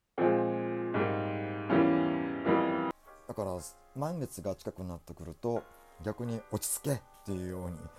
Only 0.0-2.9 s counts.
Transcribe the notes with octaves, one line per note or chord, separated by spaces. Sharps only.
A#2 F3 G#3 C4
G#2 G3 A#3
E2 E3 G3 A#3 C#4
F2 E3 G3 A#3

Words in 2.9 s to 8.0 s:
だから満月が近くなってくると逆に落ち着けっていうように